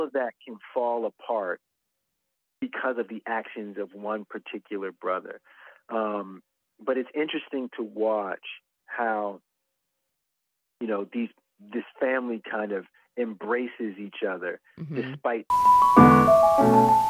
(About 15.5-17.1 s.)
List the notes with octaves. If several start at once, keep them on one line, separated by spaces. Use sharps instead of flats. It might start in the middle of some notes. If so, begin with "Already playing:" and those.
Already playing: B5
B5
C#6
E2 D3 G#3 B3 D6
C#6
E5
G#5
B2 A3 C#4 G#5
A5
A5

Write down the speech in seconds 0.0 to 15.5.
of that can fall apart because of the actions of one particular brother. Um, but it's interesting to watch how, you know, these this family kind of embraces each other Mhm. despite